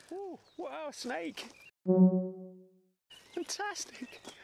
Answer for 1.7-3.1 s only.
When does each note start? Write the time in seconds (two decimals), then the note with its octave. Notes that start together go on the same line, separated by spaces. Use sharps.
1.88 F#3